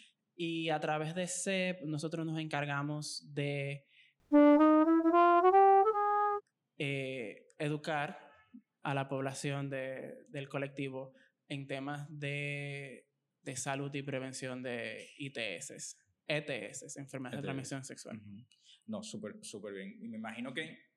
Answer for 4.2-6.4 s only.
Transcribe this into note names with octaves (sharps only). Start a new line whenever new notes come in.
D4
D#4
E4
E4
F4
F#4
G4
A4
G#4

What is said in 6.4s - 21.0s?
eh, educar a la población de- del colectivo en temas de, de salud y prevención de ITS, ETS, enfermedades de ETS. transmisión sexual. No, súper súper bien. Y me imagino que